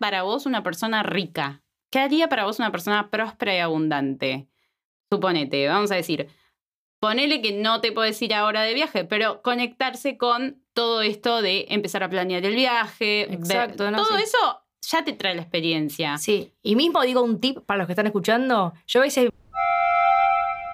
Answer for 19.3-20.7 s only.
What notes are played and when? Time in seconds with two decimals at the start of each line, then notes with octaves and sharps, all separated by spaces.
19.53 F5 G5 E6